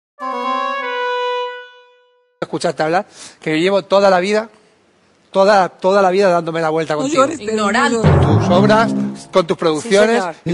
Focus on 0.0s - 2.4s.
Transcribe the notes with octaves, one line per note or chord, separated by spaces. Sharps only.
C4 C#5
B3
C4
B4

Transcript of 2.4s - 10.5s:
escucharte hablar, que yo llevo toda la vida, toda, toda la vida dándome la vuelta contigo. Ignorante. Tus obras, con tus producciones. señor. y